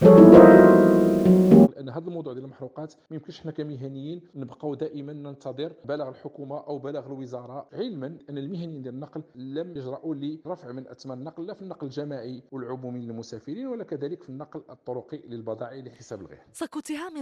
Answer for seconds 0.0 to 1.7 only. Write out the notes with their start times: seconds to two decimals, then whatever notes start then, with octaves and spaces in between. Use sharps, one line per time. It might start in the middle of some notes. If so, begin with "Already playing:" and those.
0.01 E3 F3 G3 G#4 A4 C#5
0.17 E3 G3 A#3 B3 D#4 E4
0.32 F4 A#4 C5 D#5 E5
0.51 F#4
1.25 F#3
1.51 E3 G#3 A#3 C#4 G4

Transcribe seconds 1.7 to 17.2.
لأن هذا الموضوع ديال المحروقات ما يمكنش حنا كمهنيين نبقاو دائما ننتظر بلاغ الحكومة أو بلاغ الوزارة. علما أن المهنيين ديال النقل لم يجرؤوا لرفع من أثمان النقل لا في النقل الجماعي والعمومي للمسافرين ولا كذلك في النقل الطرقي للبضائع لحساب الغير. صك اتهام